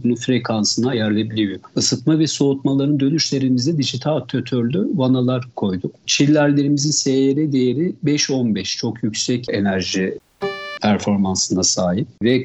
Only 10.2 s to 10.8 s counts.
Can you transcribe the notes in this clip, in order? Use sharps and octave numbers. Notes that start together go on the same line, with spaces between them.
G3 D5